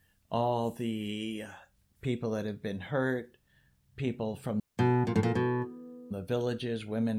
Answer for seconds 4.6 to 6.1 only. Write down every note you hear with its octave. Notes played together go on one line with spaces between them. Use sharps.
B2
A#2
A2
A#2
B2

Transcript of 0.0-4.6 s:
all the people that have been hurt, people from